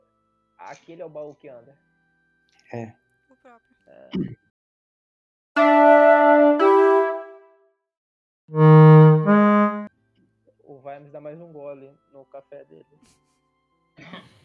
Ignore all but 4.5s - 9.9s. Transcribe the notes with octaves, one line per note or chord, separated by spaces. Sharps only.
D4 E5
E4 G4
D#3
G#3